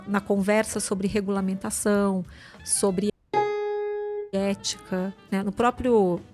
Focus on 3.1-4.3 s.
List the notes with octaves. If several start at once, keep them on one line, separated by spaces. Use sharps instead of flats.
G#4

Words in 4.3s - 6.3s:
ética. Né? No próprio